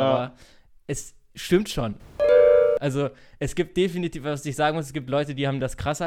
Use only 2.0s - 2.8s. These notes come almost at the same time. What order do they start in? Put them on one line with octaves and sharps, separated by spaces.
D5 A#4 B4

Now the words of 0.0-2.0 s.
Aber ja. es stimmt schon.